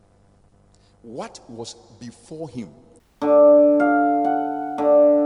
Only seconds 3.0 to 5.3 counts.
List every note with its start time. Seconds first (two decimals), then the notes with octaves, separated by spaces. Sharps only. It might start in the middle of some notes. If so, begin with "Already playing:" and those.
3.21 D3
3.80 F5
4.24 F#5
4.78 D3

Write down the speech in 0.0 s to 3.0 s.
What was before him